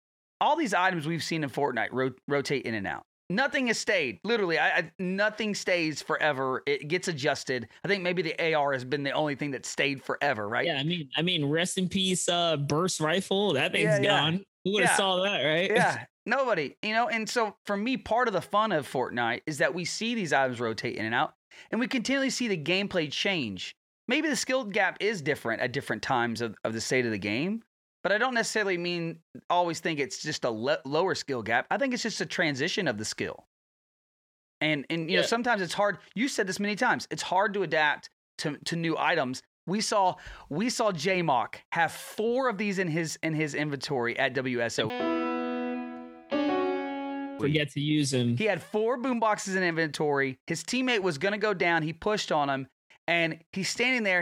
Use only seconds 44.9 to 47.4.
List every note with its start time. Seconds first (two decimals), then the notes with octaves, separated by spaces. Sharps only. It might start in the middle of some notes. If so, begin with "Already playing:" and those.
Already playing: B3
45.00 E4
46.32 C#4 D4
46.49 F#4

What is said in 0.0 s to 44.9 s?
all these items we've seen in Fortnite ro- rotate in and out. Nothing has stayed. Literally, I, I, nothing stays forever. It gets adjusted. I think maybe the AR has been the only thing that stayed forever, right? Yeah, I mean, I mean, rest in peace, uh, burst rifle. That thing's yeah, yeah. gone. Who would have yeah. saw that, right? Yeah, nobody. You know, and so for me, part of the fun of Fortnite is that we see these items rotate in and out, and we continually see the gameplay change. Maybe the skill gap is different at different times of, of the state of the game, but I don't necessarily mean always think it's just a le- lower skill gap. I think it's just a transition of the skill. And and you yeah. know sometimes it's hard. You said this many times. It's hard to adapt to to new items. We saw we saw JMock have four of these in his in his inventory at WSOE.